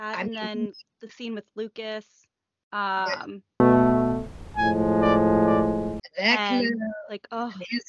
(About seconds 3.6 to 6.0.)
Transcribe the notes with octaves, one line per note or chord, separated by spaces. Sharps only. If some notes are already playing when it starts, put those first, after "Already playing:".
Already playing: B2 A3
A2 F3 G#3 G#5
D5
D5